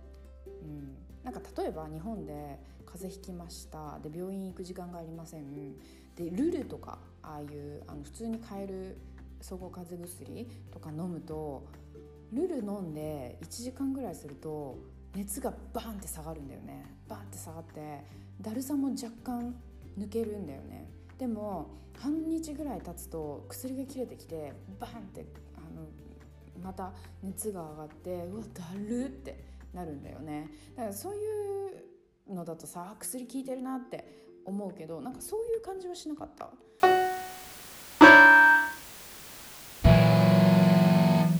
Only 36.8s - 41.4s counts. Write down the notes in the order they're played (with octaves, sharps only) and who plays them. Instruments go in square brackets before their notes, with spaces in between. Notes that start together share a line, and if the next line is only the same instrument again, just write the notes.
[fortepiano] F#4
[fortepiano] D4 E4 C#5 [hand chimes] A#5 G6
[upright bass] A#2 [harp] E3 F#3 [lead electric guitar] A#3 E4